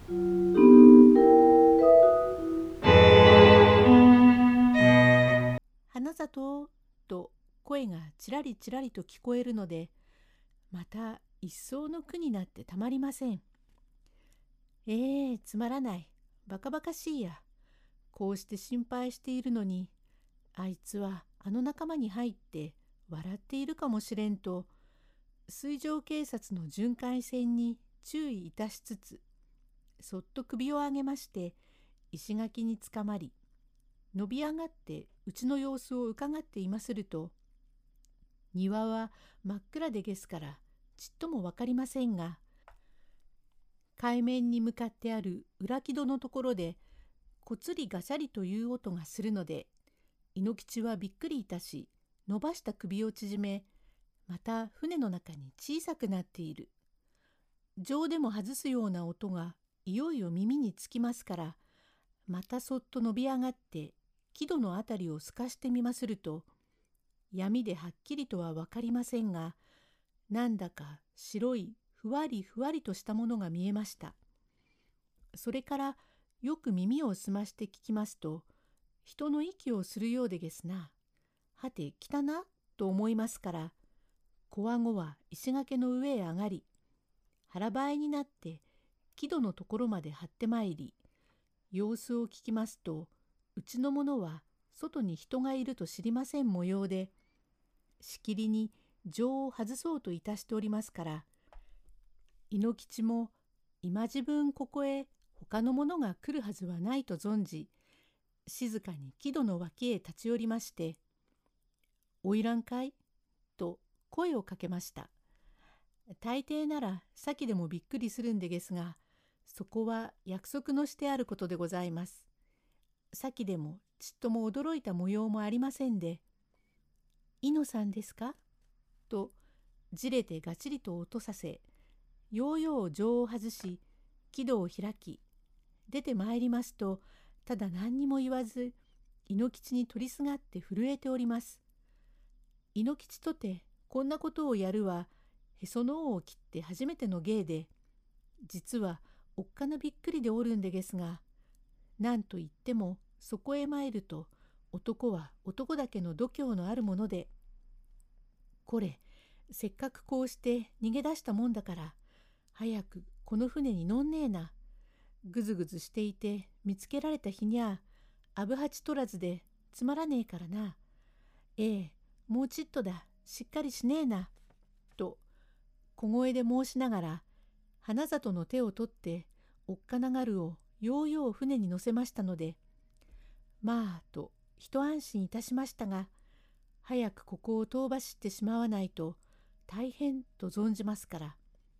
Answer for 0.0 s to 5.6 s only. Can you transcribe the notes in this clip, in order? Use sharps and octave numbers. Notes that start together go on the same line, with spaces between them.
F#3 F4
B3 C4 D4 D#4 G4 A4
E4 A#4 G5
B4 E5 D#6
F#4
E4
F2 G#2 G#3 B4 A5
B3
B2 D#5